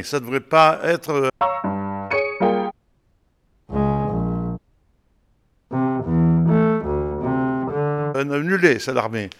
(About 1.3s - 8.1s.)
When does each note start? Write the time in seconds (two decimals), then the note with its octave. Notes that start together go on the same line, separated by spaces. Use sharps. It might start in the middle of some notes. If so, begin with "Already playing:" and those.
1.41 C#5 F5 A#5 C#6 E6
1.64 G2
2.10 G#4 C#5 C#7 D#7
2.40 G3 A#3 F4 G#4 G5
3.70 C#2 G#3
4.08 A#1
5.72 C3
6.04 E2
6.49 A3
6.85 D2
7.22 C3
7.71 D3